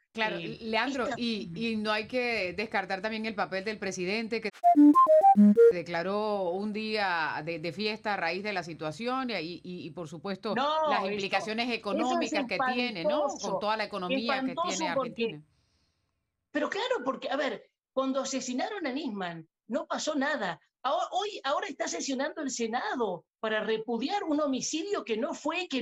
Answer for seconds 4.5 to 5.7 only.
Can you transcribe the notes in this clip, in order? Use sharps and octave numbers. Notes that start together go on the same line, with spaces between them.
F5
D4
C6
D#5
G5
G#3
A#4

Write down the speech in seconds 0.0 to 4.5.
Claro, eh, Leandro, y, y, no hay que descartar también el papel del presidente que